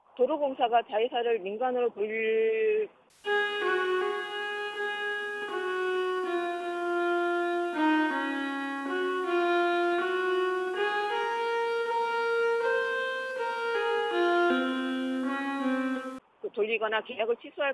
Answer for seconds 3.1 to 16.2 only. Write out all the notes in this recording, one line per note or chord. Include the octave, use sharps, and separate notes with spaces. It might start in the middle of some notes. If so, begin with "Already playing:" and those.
G#4
F#4
G#4
G#4
F#4
F4
F4
D#4
C#4
F#4
F4
F#4
G#4
A#4
A#4
C5
A#4
G#4
F4
C4
C#4
C4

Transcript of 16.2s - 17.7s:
그 돌리거나 계약을 취소할